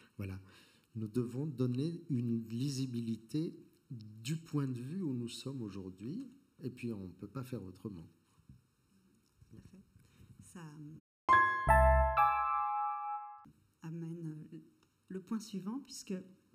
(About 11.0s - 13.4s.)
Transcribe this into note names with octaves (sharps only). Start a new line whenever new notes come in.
C6 G#6
C2 E5 A5
G#5 D6 E6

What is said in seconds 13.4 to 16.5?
amène euh, le point suivant, puisque